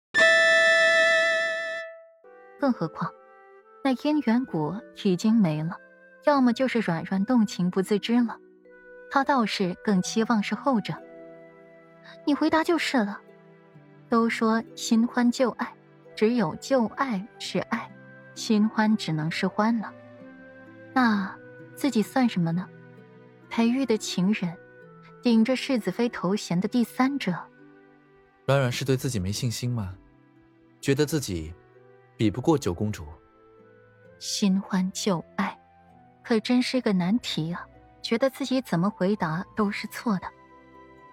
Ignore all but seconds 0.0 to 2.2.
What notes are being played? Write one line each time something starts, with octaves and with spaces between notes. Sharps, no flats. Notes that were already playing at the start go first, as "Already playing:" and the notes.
E5 A6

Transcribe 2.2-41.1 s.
更何况，那姻缘果已经没了，要么就是软软动情不自知了。他倒是更期望是后者。你回答就是了。都说新欢旧爱，只有旧爱是爱，新欢只能是欢了。那自己算什么呢？裴玉的情人，顶着世子妃头衔的第三者。软软是对自己没信心吗？觉得自己比不过九公主？新欢旧爱，可真是个难题啊。觉得自己怎么回答都是错的，